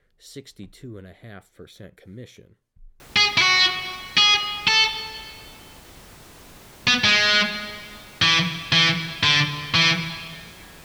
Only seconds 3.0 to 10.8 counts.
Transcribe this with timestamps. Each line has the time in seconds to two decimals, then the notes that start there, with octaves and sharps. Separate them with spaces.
3.17 G#4
3.38 E4
3.42 F#4
4.18 G#4
4.68 A4
6.87 B3
7.04 G#3
8.22 E3
8.73 E3
9.23 D3
9.74 E3